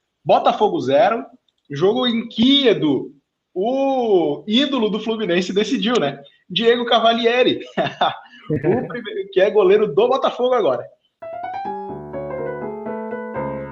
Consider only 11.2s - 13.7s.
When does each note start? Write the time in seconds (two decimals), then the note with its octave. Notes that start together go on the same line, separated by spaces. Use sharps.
11.22 E5
11.33 F5
11.43 F#5
11.54 G5
11.65 G3 G#5
11.89 D2
12.13 D2 C#5
12.30 C5
12.38 D2 A#4
12.46 B4
12.61 A3 G#4
12.86 A3 B4
13.11 A3 B4
13.34 C#2 C5